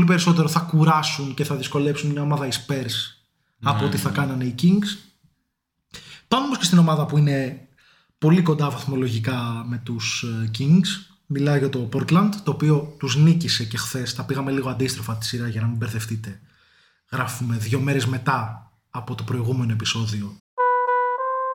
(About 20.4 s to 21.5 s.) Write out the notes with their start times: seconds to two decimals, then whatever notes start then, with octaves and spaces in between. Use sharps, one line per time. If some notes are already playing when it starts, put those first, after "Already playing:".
20.58 B4
20.87 B4
21.18 C5